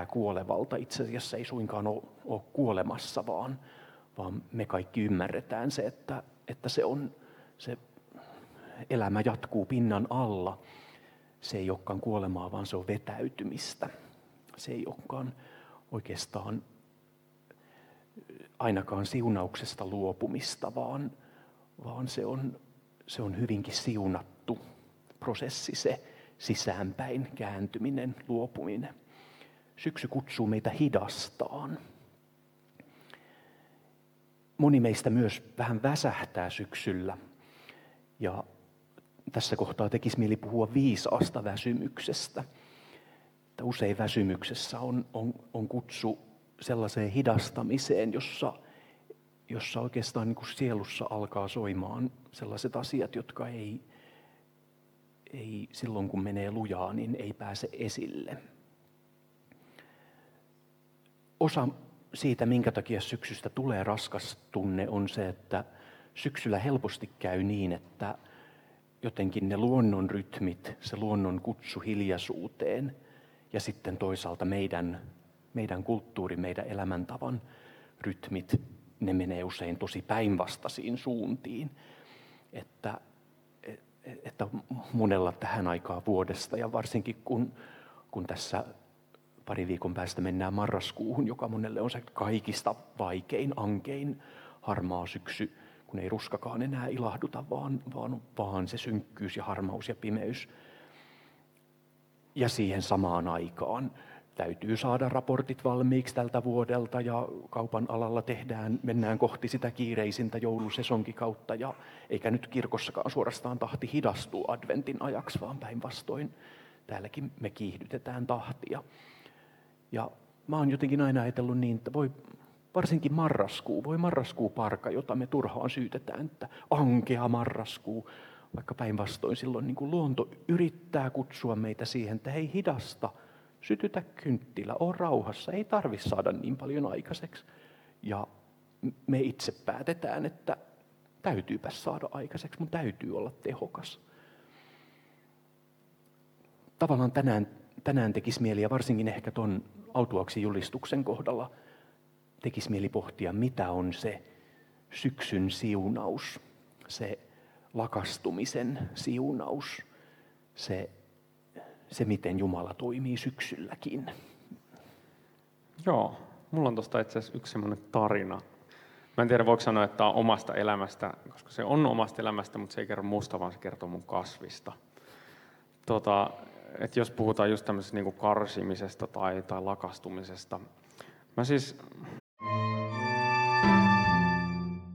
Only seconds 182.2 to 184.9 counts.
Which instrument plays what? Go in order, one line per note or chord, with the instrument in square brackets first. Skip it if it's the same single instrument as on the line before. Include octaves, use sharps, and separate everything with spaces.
[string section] A2 D#5 [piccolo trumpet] C6
[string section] B2 D6 [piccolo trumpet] A5
[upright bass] G#2 [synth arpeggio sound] G3 E4
[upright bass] F2